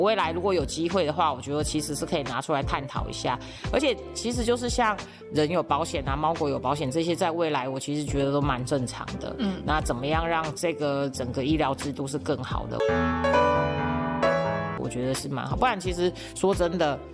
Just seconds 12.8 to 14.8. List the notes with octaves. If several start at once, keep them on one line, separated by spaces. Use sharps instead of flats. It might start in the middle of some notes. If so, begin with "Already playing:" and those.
Already playing: A4 C#5
E2
E2
C#5
D3 B4 D5
D2
E2
E2
E3 C#5 E5
G#2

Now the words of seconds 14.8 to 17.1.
我觉得是蛮好。不然其实说真的，